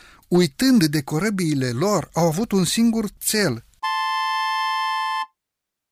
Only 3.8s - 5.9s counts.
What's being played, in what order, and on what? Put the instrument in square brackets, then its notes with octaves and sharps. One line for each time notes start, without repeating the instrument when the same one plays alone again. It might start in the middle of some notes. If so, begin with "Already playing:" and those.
[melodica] A5 C6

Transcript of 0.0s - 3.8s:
uitând de corăbiile lor, au avut un singur cel,